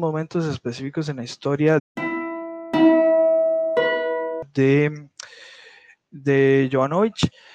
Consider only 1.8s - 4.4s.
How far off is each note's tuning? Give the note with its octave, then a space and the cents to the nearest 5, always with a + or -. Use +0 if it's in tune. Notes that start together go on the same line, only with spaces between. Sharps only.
E4 +10
E4 -30
B4 -20